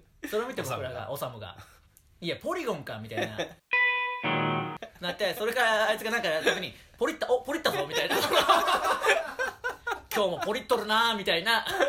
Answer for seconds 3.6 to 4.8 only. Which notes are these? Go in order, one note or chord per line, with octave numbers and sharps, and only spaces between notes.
B4
A#2 D#3 F#3 G#3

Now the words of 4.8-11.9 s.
なってそれからあいつがなんかやった時に「ポリったおポリったぞ」みたいな。今日もポリっとるなーみたいな。